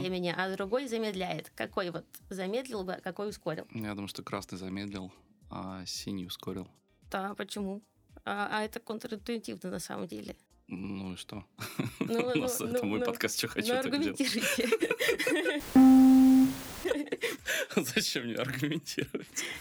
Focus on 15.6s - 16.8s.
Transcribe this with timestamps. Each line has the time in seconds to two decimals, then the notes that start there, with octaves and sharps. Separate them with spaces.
15.76 C4